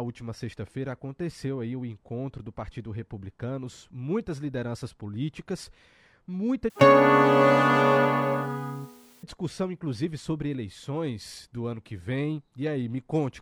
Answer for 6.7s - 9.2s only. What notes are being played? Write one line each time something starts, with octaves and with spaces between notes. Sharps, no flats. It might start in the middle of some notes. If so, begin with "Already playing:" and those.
C#3 G#3 A#3 B3 D4 G#4 C#5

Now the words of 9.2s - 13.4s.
discussão inclusive sobre eleições do ano que vem. E aí, me conte